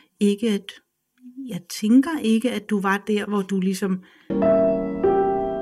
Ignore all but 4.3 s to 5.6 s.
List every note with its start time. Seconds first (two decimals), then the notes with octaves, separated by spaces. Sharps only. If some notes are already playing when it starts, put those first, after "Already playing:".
Already playing: E3 G3 A#3 C#4
4.42 E5
5.04 G4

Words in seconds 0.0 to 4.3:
Ikke at, jeg tænker ikke, at du var der, hvor du ligesom